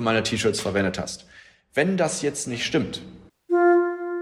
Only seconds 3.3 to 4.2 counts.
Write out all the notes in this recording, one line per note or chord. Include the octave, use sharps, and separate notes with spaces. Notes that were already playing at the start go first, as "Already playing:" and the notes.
F4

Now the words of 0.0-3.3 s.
meine T-Shirts verwendet hast. Wenn das jetzt nicht stimmt,